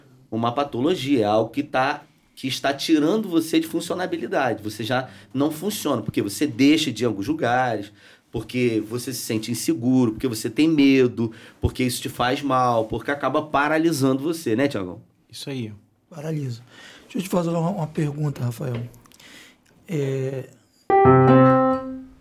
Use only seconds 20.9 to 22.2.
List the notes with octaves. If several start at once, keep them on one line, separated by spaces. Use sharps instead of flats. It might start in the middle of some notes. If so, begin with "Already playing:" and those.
Already playing: G4
C3
C4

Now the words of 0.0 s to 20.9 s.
uma patologia, é algo que, tá, que está tirando você de funcionabilidade. Você já não funciona, porque você deixa de ir alguns lugares, porque você se sente inseguro, porque você tem medo, porque isso te faz mal, porque acaba paralisando você, né, Tiagão? Isso aí. Paralisa. Deixa eu te fazer uma, uma pergunta, Rafael. É,